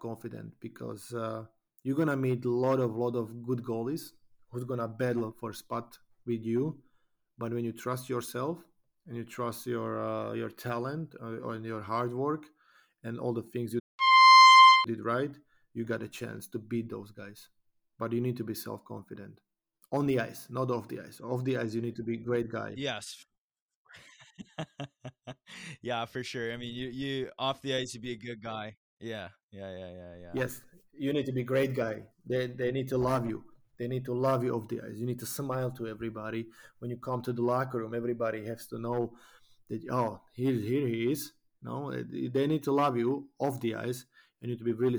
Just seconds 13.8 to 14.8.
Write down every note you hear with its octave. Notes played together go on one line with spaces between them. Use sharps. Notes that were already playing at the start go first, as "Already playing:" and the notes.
C6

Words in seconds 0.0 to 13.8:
confident because uh, you're gonna meet a lot of lot of good goalies who's gonna battle for spot with you. But when you trust yourself and you trust your uh, your talent uh, and your hard work and all the things you